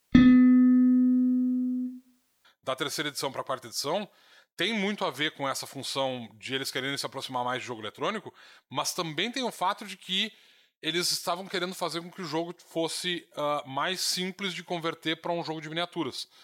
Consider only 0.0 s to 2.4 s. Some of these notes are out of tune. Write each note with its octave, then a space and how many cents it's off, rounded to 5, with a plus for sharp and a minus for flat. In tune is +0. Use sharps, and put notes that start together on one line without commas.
B3 +35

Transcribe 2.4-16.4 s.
da terceira edição para a quarta edição tem muito a ver com essa função de eles quererem se aproximar mais de jogo eletrônico, mas também tem o fato de que eles estavam querendo fazer com que o jogo fosse uh, mais simples de converter para um jogo de miniaturas.